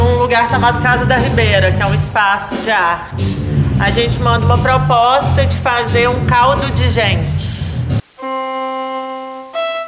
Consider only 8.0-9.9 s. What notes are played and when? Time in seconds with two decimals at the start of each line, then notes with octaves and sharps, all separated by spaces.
8.20 C4
9.55 E5